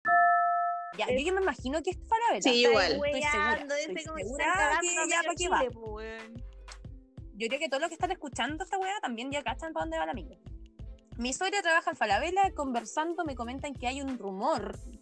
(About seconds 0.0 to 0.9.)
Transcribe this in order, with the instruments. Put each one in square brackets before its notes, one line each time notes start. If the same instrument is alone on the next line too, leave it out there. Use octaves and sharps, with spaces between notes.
[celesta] F5 E6 A6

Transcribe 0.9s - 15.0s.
Ya, yo ya me imagino que es Falabella. Sí, igual. Estoy segura, estoy segura están cagando que ya qué va. Weón. Yo creo que todos los que están escuchando esta weá también ya cachan para dónde va la micro. Mi suegra trabaja en Falabella, conversando me comentan que hay un rumor,